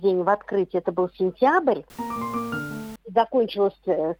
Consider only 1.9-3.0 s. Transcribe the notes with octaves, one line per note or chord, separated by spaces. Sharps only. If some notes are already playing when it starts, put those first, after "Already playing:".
A#3 A#5
D6
A#2
C6
A#3 D6
D3 F6
A3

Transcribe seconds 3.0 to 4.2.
Закончилось э,